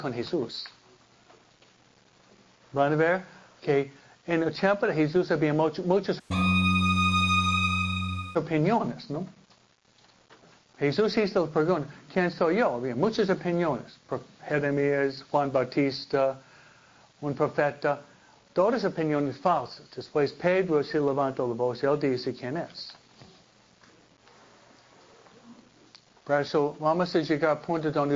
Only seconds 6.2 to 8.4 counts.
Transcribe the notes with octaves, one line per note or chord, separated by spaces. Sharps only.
F#2 D#6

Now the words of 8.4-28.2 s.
opiniones, ¿no? Jesús hizo la pregunta, ¿quién soy yo? Había muchas opiniones. Jeremías, Juan Bautista, un profeta, todas opiniones falsas. Después Pedro se levantó la voz y él dice quién es. Por eso vamos a llegar al punto donde